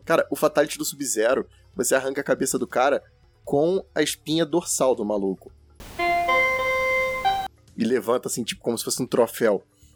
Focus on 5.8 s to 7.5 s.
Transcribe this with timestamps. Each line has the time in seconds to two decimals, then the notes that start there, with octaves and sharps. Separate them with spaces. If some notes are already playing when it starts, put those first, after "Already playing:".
5.99 F4
6.29 C5
6.59 C5
7.24 G5